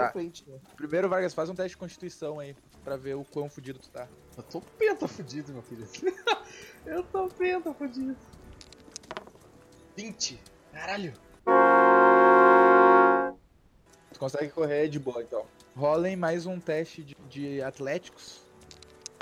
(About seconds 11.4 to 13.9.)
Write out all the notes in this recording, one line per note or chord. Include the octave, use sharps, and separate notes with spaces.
F#3 A#3 C#4 F4 F#4 C5